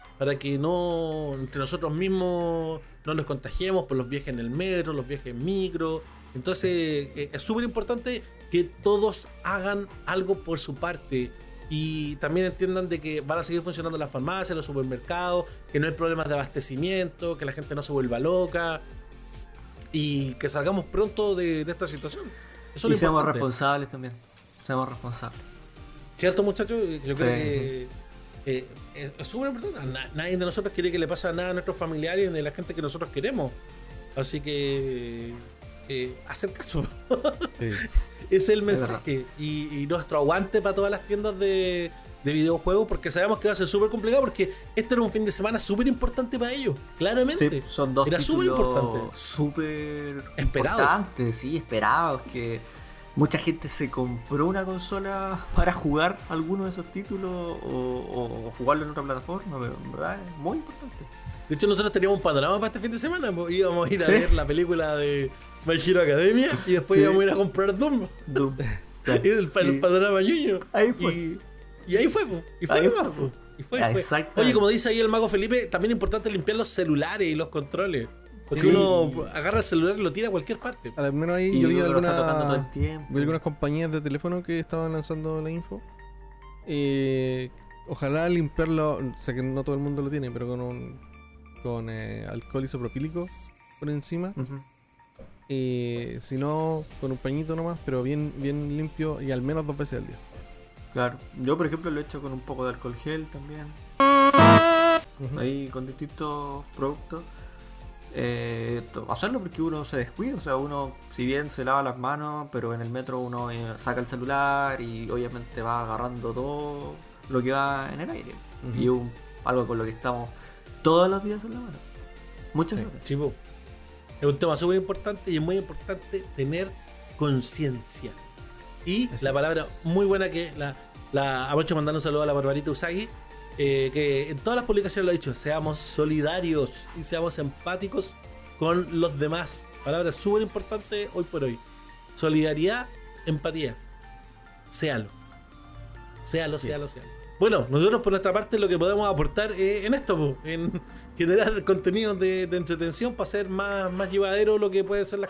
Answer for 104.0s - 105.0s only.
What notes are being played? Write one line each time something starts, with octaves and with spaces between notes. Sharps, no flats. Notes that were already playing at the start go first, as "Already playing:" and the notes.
Already playing: C#4
C#4
G#2 E3 A#3 E4